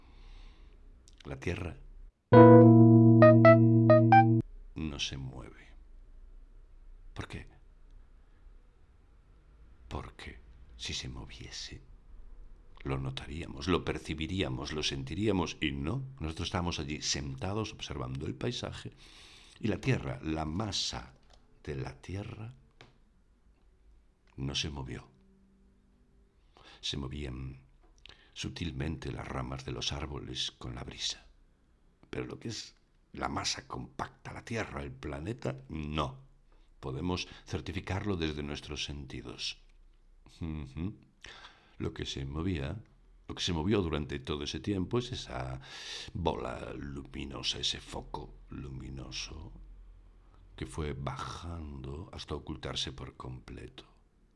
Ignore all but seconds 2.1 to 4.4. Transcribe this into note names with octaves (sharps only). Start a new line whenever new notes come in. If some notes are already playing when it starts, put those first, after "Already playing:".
A#2 A#3 E4 B4
D#5
E5
D#5
G5